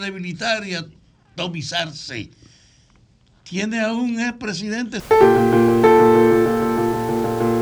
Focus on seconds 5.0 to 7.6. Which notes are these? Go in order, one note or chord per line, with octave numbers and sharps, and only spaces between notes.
A4
A#2 G4
A#2
A#2
A#2
A#2 A4
A#2
A#2
A#2
A#2
A#2
A#2
A#2
A#2
A#2
A#2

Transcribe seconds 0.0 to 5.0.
debilitar y a atomizarse. Tiene a un expresidente